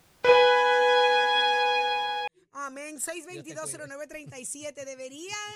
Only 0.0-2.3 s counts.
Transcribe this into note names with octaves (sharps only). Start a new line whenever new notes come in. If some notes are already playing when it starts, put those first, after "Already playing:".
B4 G#5 D#7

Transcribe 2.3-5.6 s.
Amén. Dios te cuide. 6220937. Debería